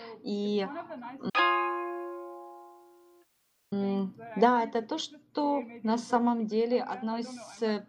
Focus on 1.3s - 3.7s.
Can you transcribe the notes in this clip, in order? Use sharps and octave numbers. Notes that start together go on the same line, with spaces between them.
F4 C#5 G#5 D#6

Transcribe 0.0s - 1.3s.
И